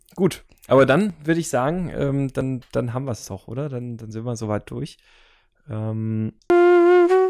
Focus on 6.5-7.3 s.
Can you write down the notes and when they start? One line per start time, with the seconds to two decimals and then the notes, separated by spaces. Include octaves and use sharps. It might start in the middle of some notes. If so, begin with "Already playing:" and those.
Already playing: F4
7.09 F#4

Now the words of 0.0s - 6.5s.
gut. Aber dann würde ich sagen, ähm, dann, dann haben wir es doch, oder? Dann, dann sind wir soweit durch. Ähm,